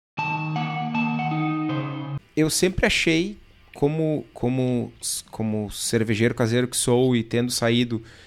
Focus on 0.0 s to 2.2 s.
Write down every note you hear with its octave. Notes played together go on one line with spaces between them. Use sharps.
D#3 A5
A#3 F#5
D#3 A5
F#5
D#4
C#3 C5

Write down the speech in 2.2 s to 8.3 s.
eu sempre achei, como, como, como cervejeiro caseiro que sou e tendo saído